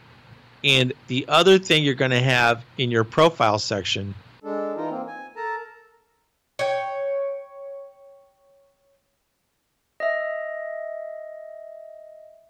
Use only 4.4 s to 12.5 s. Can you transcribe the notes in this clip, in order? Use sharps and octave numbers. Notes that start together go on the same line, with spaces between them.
G#3 D4 A4
E3 D#4 F4 A#4
A#3 C4
G#5
A4 A#4 A5 A#5
C#5 G5
D#5 E5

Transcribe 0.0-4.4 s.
And the other thing you're going to have in your profile section